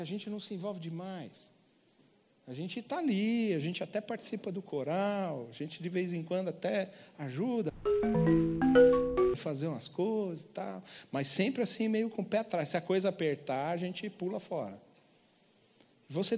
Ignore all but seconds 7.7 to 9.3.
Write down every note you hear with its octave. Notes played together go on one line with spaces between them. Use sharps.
G#4
A3
E3
E4
C4
B4
C#6
F#4